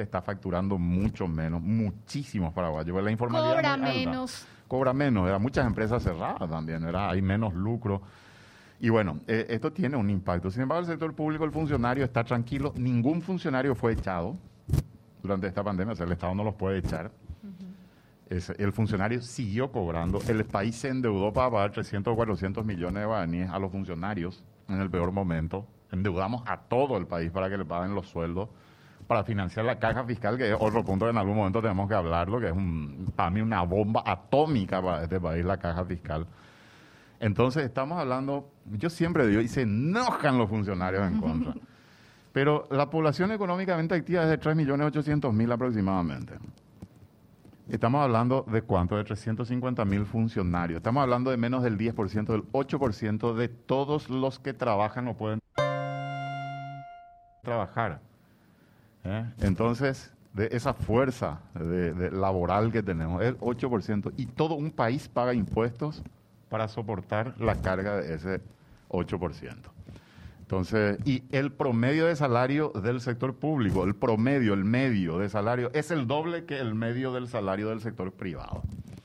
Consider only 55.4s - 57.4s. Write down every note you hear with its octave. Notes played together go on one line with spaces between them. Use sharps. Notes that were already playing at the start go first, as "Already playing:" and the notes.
C#3 C5 D5 F5